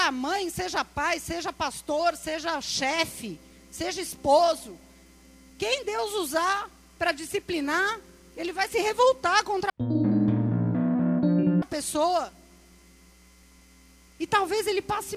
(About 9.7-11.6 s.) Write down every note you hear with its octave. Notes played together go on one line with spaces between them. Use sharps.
A#2 B3
D#4
D4
G#3
D#4
A#2
F3
B3
F3
F3 D4
F#3
F3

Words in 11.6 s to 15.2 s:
a pessoa. E talvez ele passe